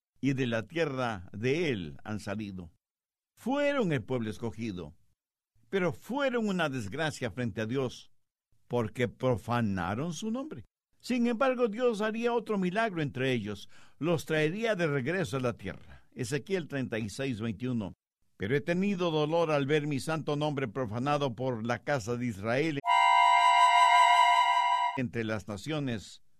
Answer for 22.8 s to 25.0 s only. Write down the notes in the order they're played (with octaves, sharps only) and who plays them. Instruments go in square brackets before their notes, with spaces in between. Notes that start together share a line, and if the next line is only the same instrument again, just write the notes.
[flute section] F5 G5 A#5 B5